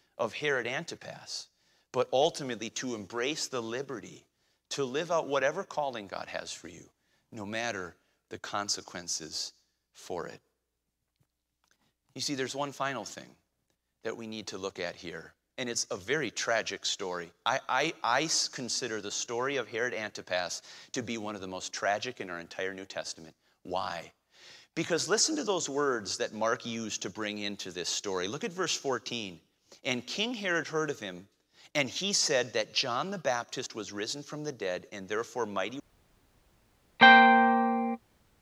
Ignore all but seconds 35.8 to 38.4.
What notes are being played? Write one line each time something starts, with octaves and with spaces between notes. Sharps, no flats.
A#3 C5 G5